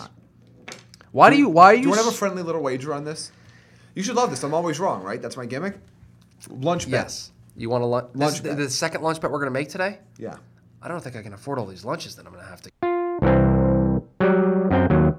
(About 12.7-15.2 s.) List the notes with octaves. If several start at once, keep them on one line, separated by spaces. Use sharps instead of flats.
F4
C2 E3 C4
F#3 G3 D5
F#2 C4 G5
D#2 F#3